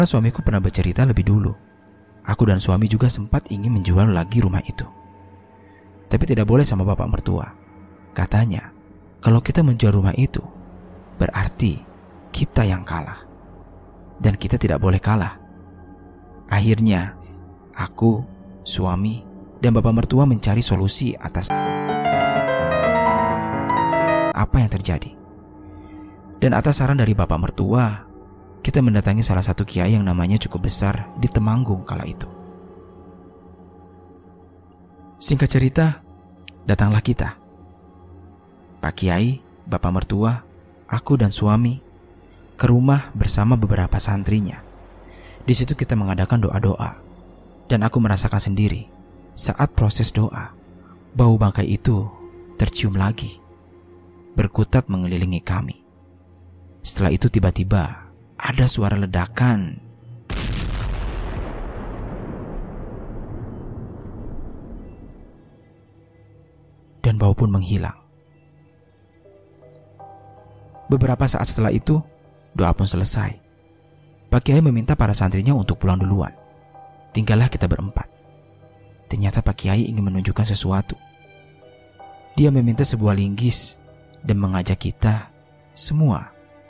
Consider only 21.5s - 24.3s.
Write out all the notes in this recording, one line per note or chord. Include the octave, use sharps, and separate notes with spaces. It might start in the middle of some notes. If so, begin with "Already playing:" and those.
Already playing: D3 G3 G5
D3
A3 F#5
F5
C#3 E5
F5
C#3 E5
C5
E2
D#5
A#3 E5
A#5
A2 B5
A#5
E3
C#3
B5
E3 A#5
E5
E3
D#5